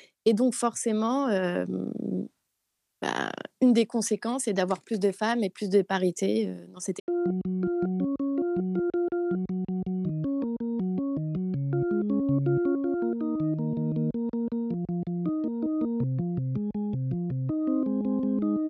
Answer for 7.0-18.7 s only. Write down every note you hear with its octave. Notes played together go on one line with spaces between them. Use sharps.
F4
F#3
F#3
F4
F#3
C#4
C#4
F4
F#3
F4
F4
F4
F#3
F#3
F#3
F#3
D#3
C#4
A#3
A#3
F#3
C#4
D#3
F#3
C#3
F4
G#3
C#4
C#3
F4
C#4
F4
A#3
D#4
D#3
A#3
D#3
A#3
A#3
A#3
A#3
F3
F3
F3
D#4
A#3
D#4
A#3
C3
F3
C3
G#3
G#3
C3
F3
C3
D#4
C4
G#3
C4
G#3
D#4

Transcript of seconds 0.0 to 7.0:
Et donc forcément, euh, bah, une des conséquences est d'avoir plus de femmes et plus de parité dans cet